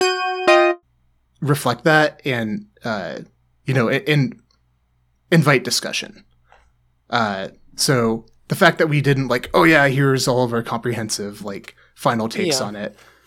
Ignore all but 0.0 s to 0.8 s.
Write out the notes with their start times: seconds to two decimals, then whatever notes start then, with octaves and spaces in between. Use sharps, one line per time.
0.01 F#4 G6 D#7
0.47 F4 D#5 G5 D#6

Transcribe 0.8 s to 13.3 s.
reflect that and uh you know and, and invite discussion uh so the fact that we didn't like oh yeah here's all of our comprehensive like final takes Yeah. on it